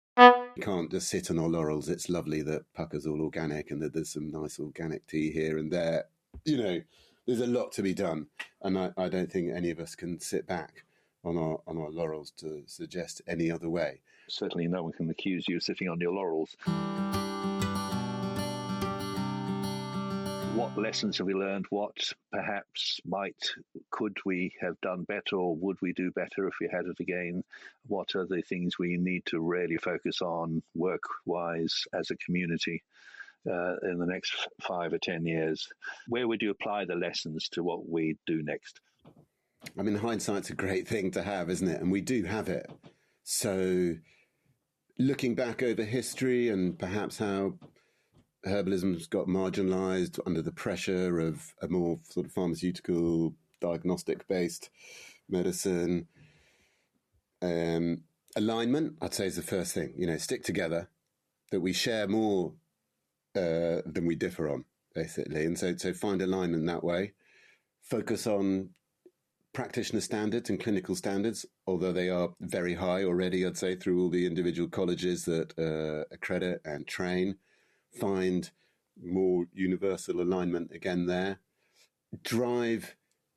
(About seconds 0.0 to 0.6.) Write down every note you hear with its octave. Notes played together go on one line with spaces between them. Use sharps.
B3